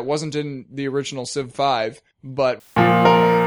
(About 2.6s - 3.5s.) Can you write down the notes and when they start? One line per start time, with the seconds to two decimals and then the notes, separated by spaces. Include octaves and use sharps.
2.76 A#2 F3
3.05 A#4